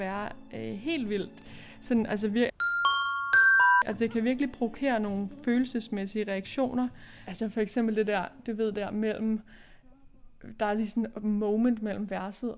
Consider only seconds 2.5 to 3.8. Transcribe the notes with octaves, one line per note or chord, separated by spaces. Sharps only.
F6
C#6
G6
B5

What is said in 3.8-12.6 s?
altså, det kan virkelig provokere nogle følelsesmæssige reaktioner. Altså for eksempel det der, du ved der mellem, der er lige sådan et moment mellem verset